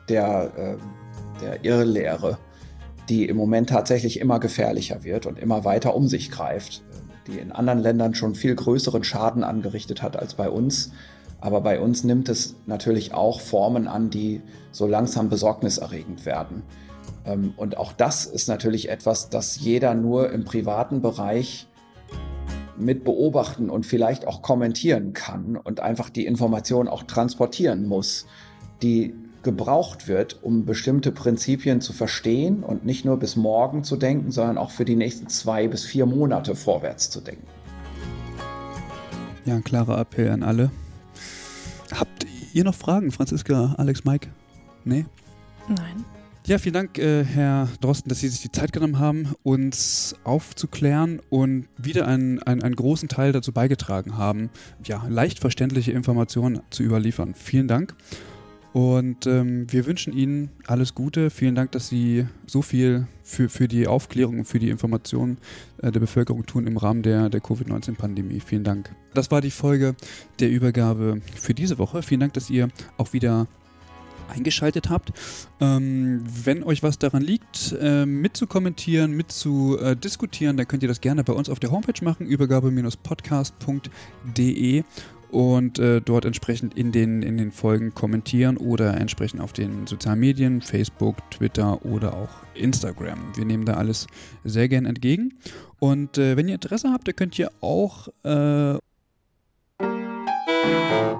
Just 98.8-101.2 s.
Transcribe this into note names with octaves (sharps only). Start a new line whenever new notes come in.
G3 A#3
G5 G#5
E4 B4
D2 E3
D#1 A2 F3 A#5